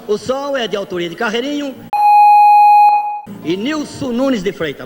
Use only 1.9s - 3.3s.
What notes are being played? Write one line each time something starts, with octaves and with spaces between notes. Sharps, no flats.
G#5